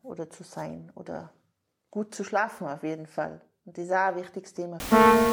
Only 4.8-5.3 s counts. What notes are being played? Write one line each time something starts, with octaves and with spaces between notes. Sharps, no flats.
A3 A#3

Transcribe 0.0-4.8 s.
oder zu sein oder gut zu schlafen auf jeden Fall. Und das ist auch ein wichtiges Thema